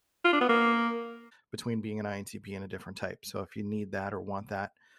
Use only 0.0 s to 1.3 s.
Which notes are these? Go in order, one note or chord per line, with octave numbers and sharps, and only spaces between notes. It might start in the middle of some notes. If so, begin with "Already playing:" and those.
F4
D4
B3
A#3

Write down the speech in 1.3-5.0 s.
between being an INTP and a different type. So if you need that or want that,